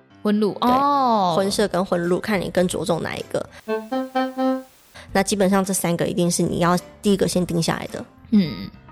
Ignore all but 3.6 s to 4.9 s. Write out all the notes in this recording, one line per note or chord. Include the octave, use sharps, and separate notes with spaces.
A3
C4
C4
C4